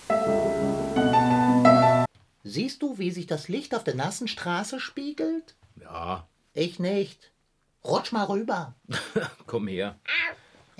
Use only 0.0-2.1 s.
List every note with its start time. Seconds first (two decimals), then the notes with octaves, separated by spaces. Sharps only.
0.09 A3 E5
0.26 C#2
0.44 C#3
0.61 C#2
0.79 A3
0.96 B2 F#5
1.13 B3 A5
1.30 B3 A5
1.48 B2
1.65 B2 E5
1.82 B3 A5